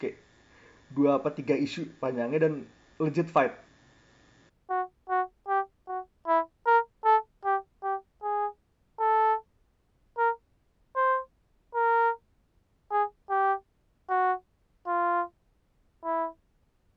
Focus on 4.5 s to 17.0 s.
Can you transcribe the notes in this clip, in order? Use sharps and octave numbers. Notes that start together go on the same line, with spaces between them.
F#4
F#4
G4
F#4
E4
A#4
A4
G4
G4
G#4
A4
A#4
C5
A#4
G#4
G4
F#4
F4
E4